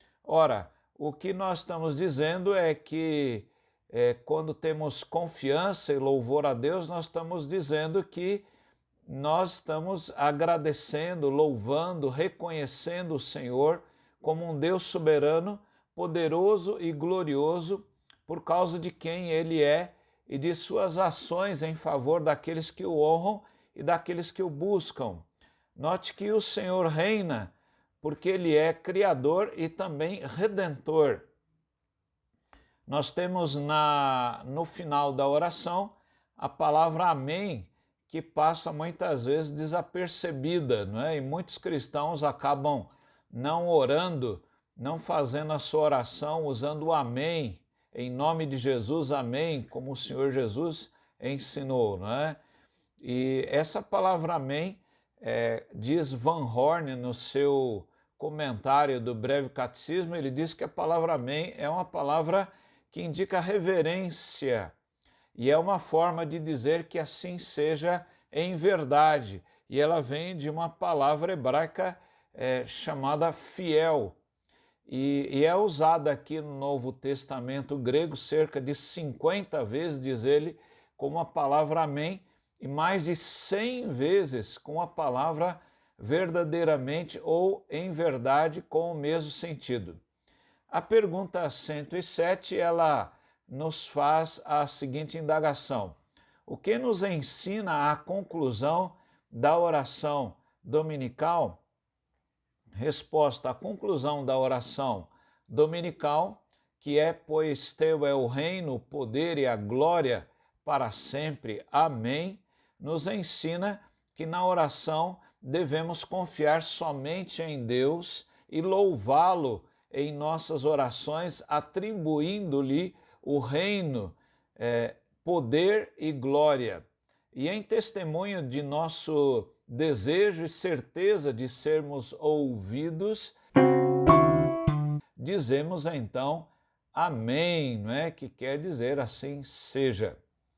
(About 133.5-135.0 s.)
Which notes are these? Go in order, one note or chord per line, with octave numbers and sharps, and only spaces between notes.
C#3 C4 F#4
D2 D#3 D4 E4 C#6
D3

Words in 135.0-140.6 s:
dizemos então Amém, não é? Que quer dizer assim seja.